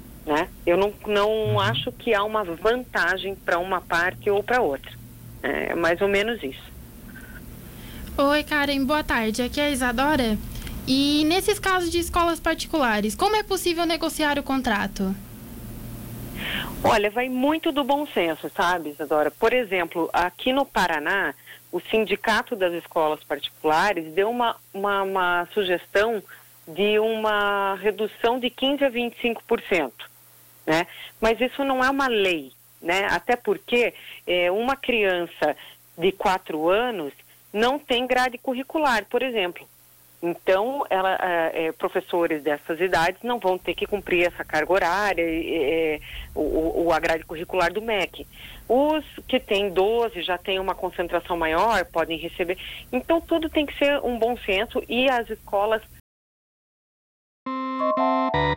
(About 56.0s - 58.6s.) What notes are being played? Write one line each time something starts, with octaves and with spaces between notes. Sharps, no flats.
C4
D#5 C6 C#6
C4 E5 F#5 A5
D2 B4 A#5